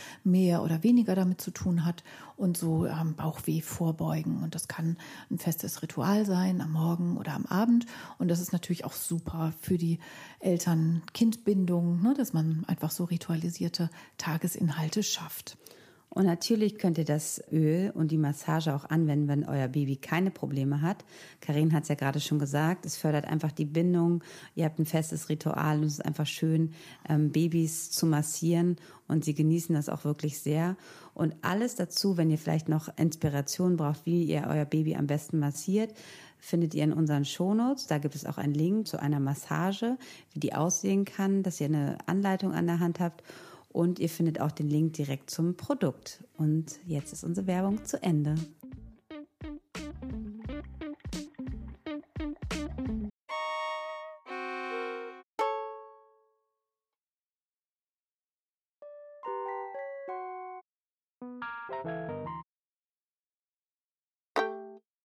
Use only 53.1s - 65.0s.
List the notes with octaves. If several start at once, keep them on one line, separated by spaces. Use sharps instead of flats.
D#5 A#5 C#6
C4 F#4
A#4
A4 C#5
D5
G4 B4 A#5 C6
G5 A5 B6
C#5 B6
F#4 F#5 C6
B3
A#5 D6 F6 G#6
G4 C5 E5 A#5
C#2 E3 A4 E5 F5 G#6
G2 D3 B3 A#4 D#5
D2 E3 A#5 C6
A3 G4 G5